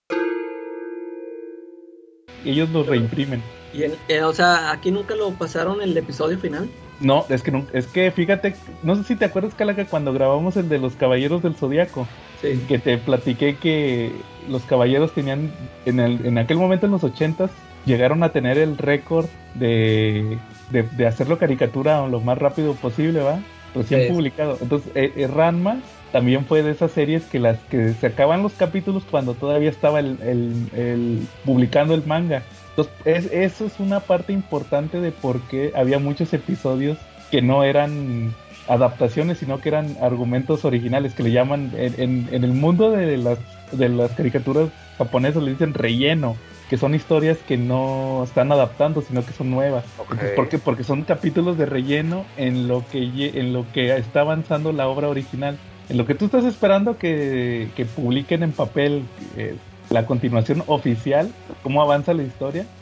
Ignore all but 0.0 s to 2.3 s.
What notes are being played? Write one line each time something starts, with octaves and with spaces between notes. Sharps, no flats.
E4 F4 A4 A#4 C5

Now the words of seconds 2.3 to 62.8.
ellos lo reimprimen. Y en, eh, o sea, aquí nunca lo pasaron el episodio final. No, es que no, es que fíjate, no sé si te acuerdas, Calaca, cuando grabamos el de los Caballeros del Zodiaco, sí. que te platiqué que los caballeros tenían, en, el, en aquel momento en los ochentas, llegaron a tener el récord de, de, de, hacerlo caricatura lo más rápido posible, ¿va? Recién sí. publicado. Entonces, eh, eh, Ranma también fue de esas series que las que se acaban los capítulos cuando todavía estaba el, el, el publicando el manga. Entonces, es, eso es una parte importante de por qué había muchos episodios que no eran adaptaciones, sino que eran argumentos originales, que le llaman, en, en, en el mundo de las, de las caricaturas japonesas le dicen relleno, que son historias que no están adaptando, sino que son nuevas. Entonces, ¿Por qué? Porque son capítulos de relleno en lo que, en lo que está avanzando la obra original. En lo que tú estás esperando que, que publiquen en papel eh, la continuación oficial, cómo avanza la historia,